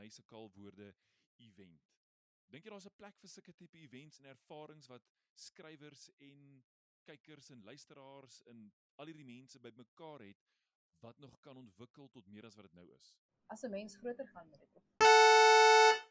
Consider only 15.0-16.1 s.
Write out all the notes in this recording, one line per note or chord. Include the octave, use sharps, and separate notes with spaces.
A4 F#5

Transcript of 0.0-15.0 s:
hy se kaalwoorde event. Dink jy daar's 'n plek vir sulke tipe events en ervarings wat skrywers en kykers en luisteraars en al hierdie mense bymekaar het wat nog kan ontwikkel tot meer as wat dit nou is? As 'n mens groter gaan met dit,